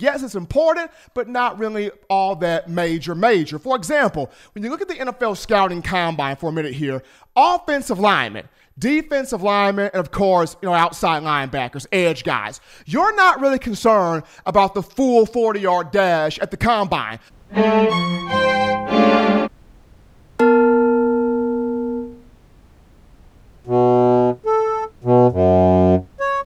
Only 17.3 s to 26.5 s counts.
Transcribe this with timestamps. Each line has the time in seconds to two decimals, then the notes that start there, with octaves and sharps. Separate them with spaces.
17.53 G#3 A3
17.91 F3 C#6
18.30 G#2 C5 G5 C6
18.89 G#3 A3 C#4 D4 F4 G4
20.39 B3 A#4 A5 F6
23.67 B2
24.46 A4
25.04 B2
25.32 F#2
26.20 C#5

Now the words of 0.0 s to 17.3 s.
Yes, it's important, but not really all that major, major. For example, when you look at the NFL scouting combine for a minute here, offensive linemen, defensive linemen, and of course, you know, outside linebackers, edge guys. You're not really concerned about the full 40 yard dash at the combine.